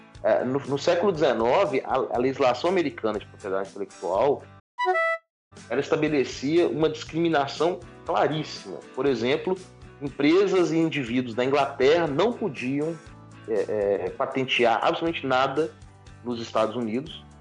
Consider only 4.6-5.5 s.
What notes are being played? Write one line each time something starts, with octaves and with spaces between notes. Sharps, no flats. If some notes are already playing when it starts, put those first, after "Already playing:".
B5
F#4
E5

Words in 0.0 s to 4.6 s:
É, no, no, século XIX, a, a, legislação americana de propriedade intelectual